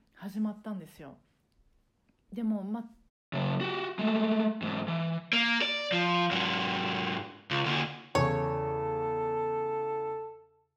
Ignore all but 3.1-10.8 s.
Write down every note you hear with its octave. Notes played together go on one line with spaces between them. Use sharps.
C#3 F#3
F#4 G4
G#3 A3
E2 G#2
E3
A#3
D5
F3
G#2 F#3
C#2
D3 A#3
E2 C#3 A4 C#5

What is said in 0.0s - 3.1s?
始まったんですよ。でもま